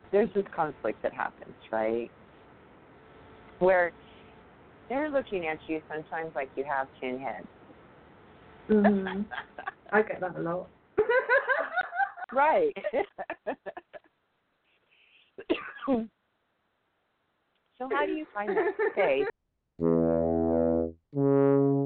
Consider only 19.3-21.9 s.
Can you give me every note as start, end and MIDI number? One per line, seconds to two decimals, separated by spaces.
19.81 20.84 40
21.15 21.82 49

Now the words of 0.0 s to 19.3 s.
there's this conflict that happens, right? Where they're looking at you sometimes like you have ten heads. Mhm. I get that a lot. right. so how do you find that space?